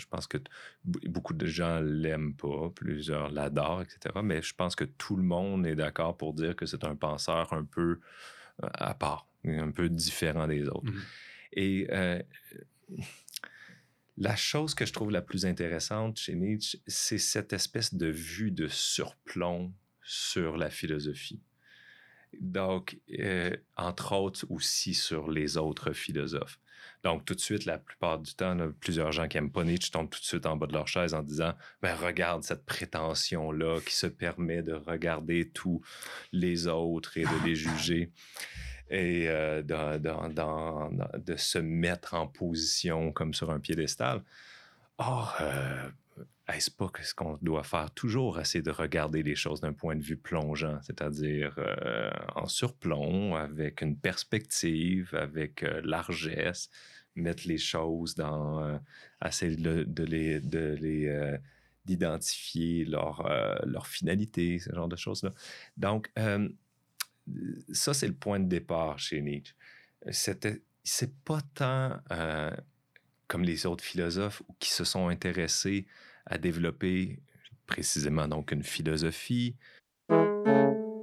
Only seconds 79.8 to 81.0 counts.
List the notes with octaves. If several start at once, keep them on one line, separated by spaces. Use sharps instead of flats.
E3 G#3
C#3 A3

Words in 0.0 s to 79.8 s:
Je pense que beaucoup de gens l'aiment pas, plusieurs l'adorent, etc. Mais je pense que tout le monde est d'accord pour dire que c'est un penseur un peu euh, à part, un peu différent des autres. Mhm. Et euh, la chose que je trouve la plus intéressante chez Nietzsche, c'est cette espèce de vue de surplomb sur la philosophie. Donc, euh, entre autres aussi sur les autres philosophes. Donc, tout de suite, la plupart du temps, là, plusieurs gens qui n'aiment pas Nietzsche tombent tout de suite en bas de leur chaise en disant ben, Regarde cette prétention-là qui se permet de regarder tous les autres et de les juger et euh, dans- de se mettre en position comme sur un piédestal. Or, euh, est-ce pas que ce qu'on doit faire toujours, essayer de regarder les choses d'un point de vue plongeant, c'est-à-dire euh, en surplomb, avec une perspective, avec euh, largesse, mettre les choses dans, euh, essayer de, les, de les euh, d'identifier leur, leur finalité, ce genre de choses-là. Donc, ça, c'est le point de départ chez Nietzsche. C'était, c'est pas tant comme les autres philosophes qui se sont intéressés à développer précisément donc une philosophie,